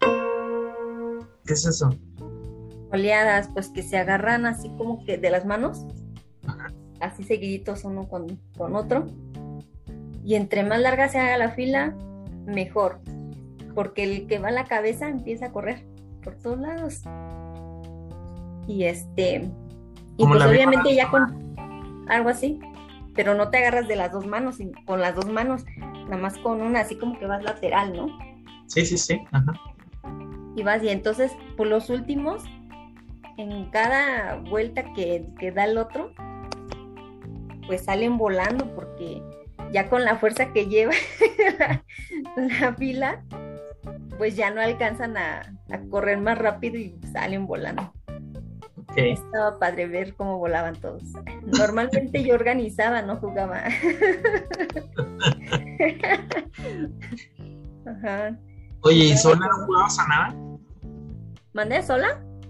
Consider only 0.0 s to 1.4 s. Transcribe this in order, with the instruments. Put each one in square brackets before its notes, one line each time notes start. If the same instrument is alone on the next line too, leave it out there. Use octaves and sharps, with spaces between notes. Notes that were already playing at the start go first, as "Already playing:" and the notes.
[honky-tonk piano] A#3 C#6 E7 [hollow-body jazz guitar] C5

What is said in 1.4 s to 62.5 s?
¿Qué es eso? Oleadas, pues que se agarran así como que de las manos. Así seguiditos uno con, con otro. Y entre más larga se haga la fila, mejor. Porque el que va a la cabeza empieza a correr por todos lados. Y este. Y pues obviamente ya con algo así. Pero no te agarras de las dos manos, con las dos manos, nada más con una, así como que vas lateral, ¿no? Sí, sí, sí. Ajá. Y vas, y entonces, por los últimos, en cada vuelta que, que da el otro, pues salen volando porque ya con la fuerza que lleva la, fila, pues ya no alcanzan a, correr más rápido y salen volando. Estaba padre ver cómo volaban todos. Normalmente yo organizaba, no jugaba. Ajá. Oye, ¿y sola no jugabas a nada? ¿Mandé sola?